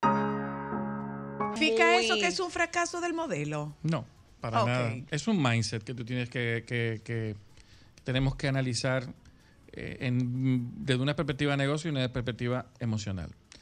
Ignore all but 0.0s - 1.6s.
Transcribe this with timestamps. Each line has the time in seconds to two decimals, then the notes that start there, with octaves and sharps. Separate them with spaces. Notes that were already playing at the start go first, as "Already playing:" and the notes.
0.03 C#2 C#3 G#3 C#4 A#5 D#6
0.72 C#2 C#3 G#3 C#4
1.40 G#3 G#5 C#6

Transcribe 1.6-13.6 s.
¿Significa eso que es un fracaso del modelo? No, para nada. Es un mindset que tú tienes que, que- que tenemos que analizar eh, en- desde una perspectiva de negocio y una perspectiva emocional.